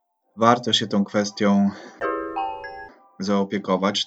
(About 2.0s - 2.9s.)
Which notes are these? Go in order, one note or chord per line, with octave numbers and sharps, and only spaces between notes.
E4 G4 G#4 B4 C#5
G5 A5
G#6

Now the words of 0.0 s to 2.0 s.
warto się tą kwestią